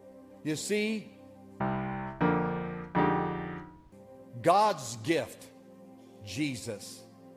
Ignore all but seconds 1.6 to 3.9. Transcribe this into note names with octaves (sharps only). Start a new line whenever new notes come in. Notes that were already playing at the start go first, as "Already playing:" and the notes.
Already playing: C2 C3 G3
F2 D3 F3 A#3
F2 D3 G#3 D#4 G4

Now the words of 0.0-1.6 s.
You see,